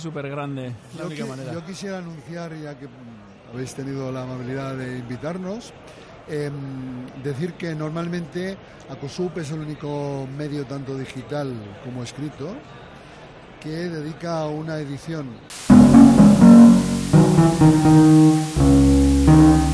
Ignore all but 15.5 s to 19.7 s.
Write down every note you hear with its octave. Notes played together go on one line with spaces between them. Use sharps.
F#1 F#2 C#3 G#3 B3
A#3 C#4
E3 G#3
F#3 A#3
D#3 F#3
E3
D#3
D#3
C#2 C#3
D#3